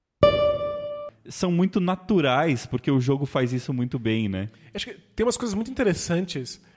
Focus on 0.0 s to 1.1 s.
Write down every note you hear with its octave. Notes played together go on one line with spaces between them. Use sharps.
D5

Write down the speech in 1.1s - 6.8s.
são muito naturais, porque o jogo faz isso muito bem, né? Acho que tem umas coisas muito interessantes,